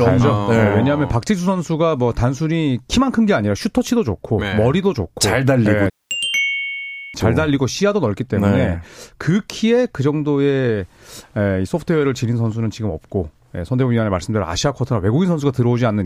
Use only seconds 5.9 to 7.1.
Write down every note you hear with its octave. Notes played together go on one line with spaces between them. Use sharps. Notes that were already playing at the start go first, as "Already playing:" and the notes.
F7
G7
C#7